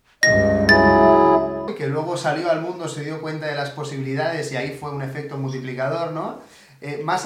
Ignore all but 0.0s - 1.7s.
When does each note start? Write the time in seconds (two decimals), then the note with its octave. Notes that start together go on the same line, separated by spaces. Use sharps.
0.23 C#2 G2 D#5 A#6
0.69 F#3 E4 G#4 E5 A6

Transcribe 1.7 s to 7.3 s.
Y que luego salió al mundo, se dio cuenta de las posibilidades y ahí fue un efecto multiplicador, ¿no? Eh, más